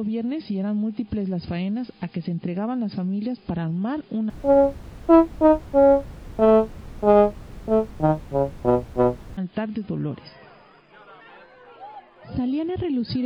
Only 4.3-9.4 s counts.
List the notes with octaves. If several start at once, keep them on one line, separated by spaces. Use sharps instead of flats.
C#4
E4
D#4
C#4
A3
G#3
A3
D#3
C#3
B2
B2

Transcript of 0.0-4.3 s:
viernes y eran múltiples las faenas a que se entregaban las familias para armar un